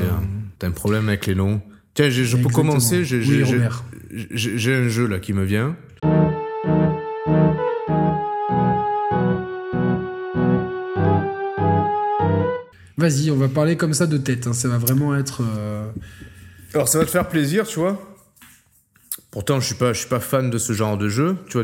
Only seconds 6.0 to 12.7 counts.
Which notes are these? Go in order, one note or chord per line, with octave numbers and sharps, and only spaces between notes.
D#2 D#3 F#3 A4
D#2 D#3 F#3
D#2 D#3 F#3
B4
A#4
A4
D#2 D#3 F#3 G#4
E2 B2 F#3
E2 B2 F#3 F#4
E2 B2 F#3
E2 B2 F#3
G2 E3 G4
G#4
G4
G2 E3 G#4
G2 E3 A#4
B4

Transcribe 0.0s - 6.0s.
hein. T'as un problème avec les noms. Tiens, je peux commencer. J'ai Oui, un jeu là qui me vient.